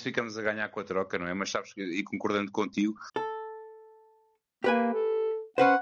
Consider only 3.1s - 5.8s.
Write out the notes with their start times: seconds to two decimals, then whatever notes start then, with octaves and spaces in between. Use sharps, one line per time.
3.16 A4
4.64 A#3 G4 B4 G#5
4.93 A4
5.58 C#4 B4 C5 F#5